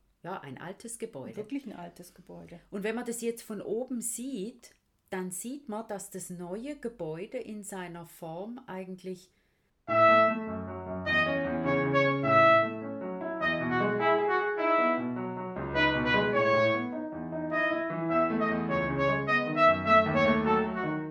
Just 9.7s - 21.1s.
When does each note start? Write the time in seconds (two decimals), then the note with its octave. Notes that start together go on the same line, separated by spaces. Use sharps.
9.88 A2 E5
10.08 A3
10.28 A3
10.47 F#2
10.67 F#3
10.86 F#2
11.06 E2 D#5
11.26 C#4
11.44 E2
11.64 C#3 C#5
11.84 C#3
11.93 C#5
12.04 C#4
12.23 A2 E5
12.43 A2
12.62 A3
12.82 C#4
13.01 F#3
13.21 E4
13.41 E2 D#5
13.60 B2
13.70 F#4
13.80 G#3
14.00 E4 G#4
14.18 G#4
14.28 F#4
14.39 G#4
14.58 D#4 E4
14.78 B3
14.97 B2
15.16 F#3
15.37 F#3
15.56 C#2
15.75 D#4 B4
15.94 B2
16.05 B4
16.14 G#3
16.33 A2 C#5
16.53 A2
16.74 B3
16.92 D#4
17.12 E2
17.32 D#4
17.52 E4 D#5
17.71 E4
17.90 E3
18.10 E2 E5
18.30 A3
18.40 D#5
18.49 E2
18.69 C#2 C#5
18.88 C#3
18.98 C#5
19.08 G#3
19.27 B3 D#5
19.46 D#3
19.56 E5
19.66 F#2
19.85 A3 E5
20.06 D#2
20.15 C#5
20.25 A3
20.44 F#3 A4
20.64 F#3
20.75 F#4
20.83 D#3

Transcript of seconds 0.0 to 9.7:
ja, ein altes Gebäude. Wirklich ein altes Gebäude. Und wenn man das jetzt von oben sieht, dann sieht man, dass das neue Gebäude in seiner Form eigentlich